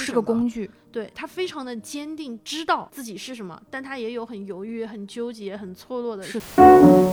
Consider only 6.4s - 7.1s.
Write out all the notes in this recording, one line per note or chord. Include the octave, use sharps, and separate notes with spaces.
D2 F#4
D3 F#3